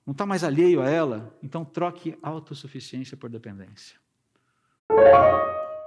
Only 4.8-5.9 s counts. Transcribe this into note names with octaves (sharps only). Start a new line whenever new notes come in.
A4
C#5
F5
C#6
D#5